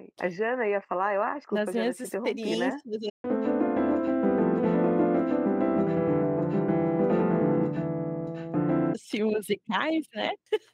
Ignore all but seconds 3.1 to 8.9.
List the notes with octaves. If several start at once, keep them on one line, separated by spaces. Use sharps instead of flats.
B3
A3 C4
B3 D4
D4 F4
C4 E4
D4
C4 E4
C4 E4
G3 B3
F3 A3
B3
F3 A3
B3 D4
D4 F4
D4 F4
C4 E4
B3 D4
G3 B3
C4 E4
E3 G3
E3
E3
D3
E3
D3 F3
E3 G3
E3 G3
G3 B3
F3 A3
F3 A3
E3
D3
E3
D3
E3
D3 F3
C4 E4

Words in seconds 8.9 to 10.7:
assim, musicais, né?